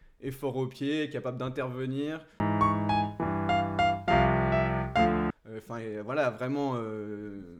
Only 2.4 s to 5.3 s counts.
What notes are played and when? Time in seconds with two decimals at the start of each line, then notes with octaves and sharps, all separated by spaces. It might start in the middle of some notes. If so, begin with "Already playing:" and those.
Already playing: G#2 E3
2.61 C#6
2.89 G#5
3.20 G2 E3
3.49 F5
3.79 F5
4.08 C2 C3 F3 F5
4.52 E5
4.96 D2 D3 F3 F5